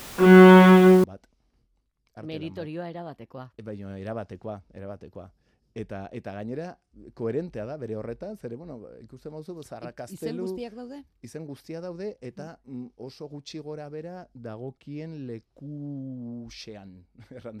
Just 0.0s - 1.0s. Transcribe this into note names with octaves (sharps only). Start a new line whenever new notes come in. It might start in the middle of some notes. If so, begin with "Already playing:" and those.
F#3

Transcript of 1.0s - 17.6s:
bat. Meritorioa erabatekoa. E, baina erabatekoa, erabatekoa. Eta, eta gainera, koherentea da, bere horretan, zere, bueno, ikusten mauzu, zarrakaztelu... Izen guztiak daude? Izen guztia daude, eta mm. oso gutxi gora bera dagokien lekuxean, erran